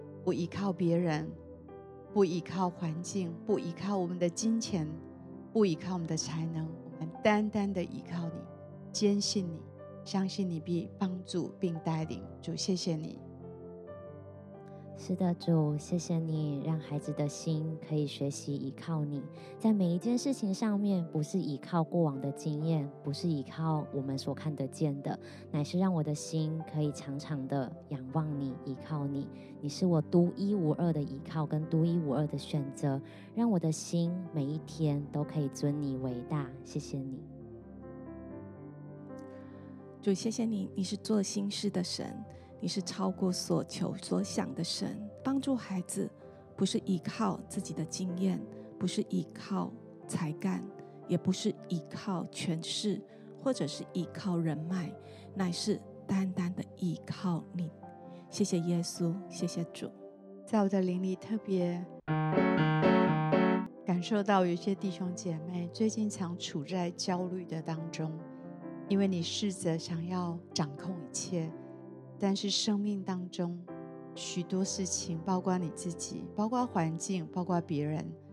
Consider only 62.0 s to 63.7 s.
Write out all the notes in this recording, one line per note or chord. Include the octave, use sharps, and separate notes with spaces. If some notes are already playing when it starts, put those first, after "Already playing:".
D#3
F#3 A3 C#4
D#3
F#3 A3 C#4
D#3
F#3 A3 C#4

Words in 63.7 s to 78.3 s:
感受到，有些弟兄姐妹最近常处在焦虑的当中，因为你试着想要掌控一切，但是生命当中。许多事情，包括你自己，包括环境，包括别人，